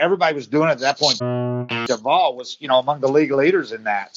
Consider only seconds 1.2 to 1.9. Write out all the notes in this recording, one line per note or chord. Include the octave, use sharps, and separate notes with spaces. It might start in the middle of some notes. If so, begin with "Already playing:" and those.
Already playing: B2
A#2